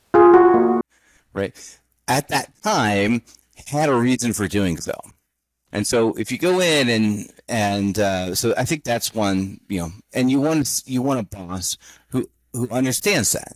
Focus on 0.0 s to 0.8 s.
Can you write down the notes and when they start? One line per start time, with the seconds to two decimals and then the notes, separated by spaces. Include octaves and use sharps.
0.14 F4 G#4
0.34 F#4
0.54 A#3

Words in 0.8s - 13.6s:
right, at that time had a reason for doing so. And so if you go in and and uh, so I think that's one you know, and you want you want a boss who who understands that.